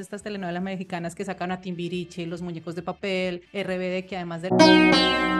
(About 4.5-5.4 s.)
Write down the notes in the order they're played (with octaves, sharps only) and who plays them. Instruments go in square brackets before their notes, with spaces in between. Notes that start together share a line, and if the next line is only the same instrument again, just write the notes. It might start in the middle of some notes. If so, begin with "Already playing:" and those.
Already playing: [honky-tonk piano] B1 F#3
[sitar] D#4
C4